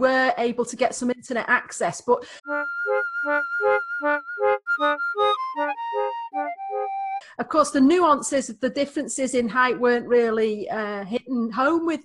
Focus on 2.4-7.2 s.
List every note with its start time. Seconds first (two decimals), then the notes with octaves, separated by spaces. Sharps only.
2.45 D4 F6
2.84 G#4 C5
3.23 D4
3.61 G#4 C5
4.00 D4
4.39 G#4 C5
4.66 F6
4.78 D4 D#6
4.97 F6
5.16 G#4 C5 D#6
5.35 C6
5.55 D4 A#5
5.65 G#5
5.76 A#5
5.93 G#4 C5
6.32 D4 G5
6.44 F5
6.56 G5
6.70 G#4 C5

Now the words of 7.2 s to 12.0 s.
of course the nuances of the differences in height weren't really uh, hitting home with